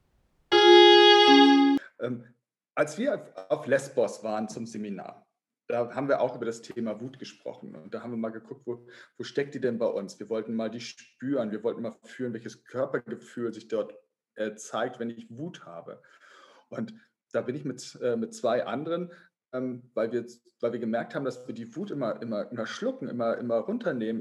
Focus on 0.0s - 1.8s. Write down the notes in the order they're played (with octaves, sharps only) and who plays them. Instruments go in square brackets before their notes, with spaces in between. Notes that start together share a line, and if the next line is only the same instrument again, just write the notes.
[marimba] F4 [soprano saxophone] G#4
[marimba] C#4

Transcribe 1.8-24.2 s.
Ähm, als wir auf Lesbos waren zum Seminar, da haben wir auch über das Thema Wut gesprochen. Und da haben wir mal geguckt, wo, wo steckt die denn bei uns? Wir wollten mal die spüren, wir wollten mal fühlen, welches Körpergefühl sich dort äh, zeigt, wenn ich Wut habe. Und da bin ich mit, äh, mit zwei anderen, ähm, weil, wir, weil wir gemerkt haben, dass wir die Wut immer, immer, immer schlucken, immer, immer runternehmen,